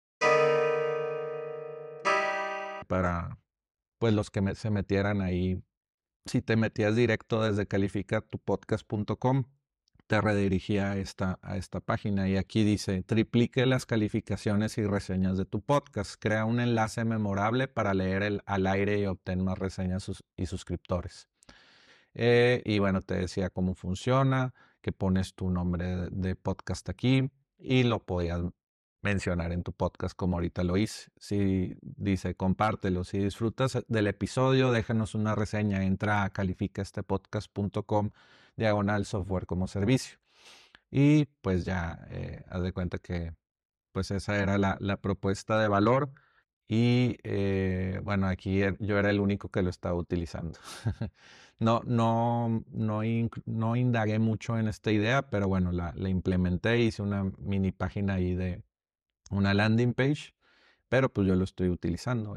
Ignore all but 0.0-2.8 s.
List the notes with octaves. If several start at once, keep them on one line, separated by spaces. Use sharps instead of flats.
D3 D#3 B3 D#4 B4
G3 D#4 E4 G4